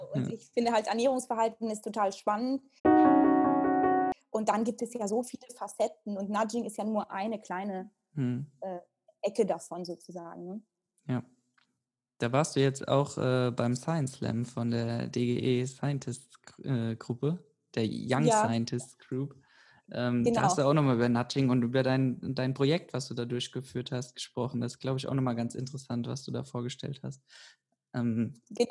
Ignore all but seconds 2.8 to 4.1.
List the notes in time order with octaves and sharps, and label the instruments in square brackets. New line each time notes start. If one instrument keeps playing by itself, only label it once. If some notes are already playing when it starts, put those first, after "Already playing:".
[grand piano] D#4 [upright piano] F#4
[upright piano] C#4
F#4
C#4
F#4
F#4